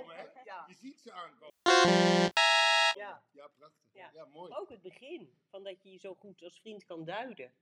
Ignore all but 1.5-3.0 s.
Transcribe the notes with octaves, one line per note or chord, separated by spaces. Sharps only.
F4 F#4 C5
F3 G3
E5 G#5 A#5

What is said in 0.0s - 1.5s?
komen, hè? Ja. Je ziet ze aankomen.